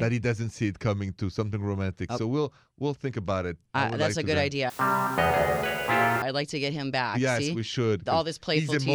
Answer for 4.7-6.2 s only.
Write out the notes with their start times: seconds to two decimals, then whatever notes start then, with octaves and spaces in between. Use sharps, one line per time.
4.79 C3 G3
5.18 E2 B3 C#5 D#5
5.34 D2 G#4
5.63 B4 C#5 F#5
5.88 A#2 E4 F4 G4 A4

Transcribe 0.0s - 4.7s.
that he doesn't see it coming to something romantic. Oh. So we'll we'll think about it. I Uh, would that's like a to good idea.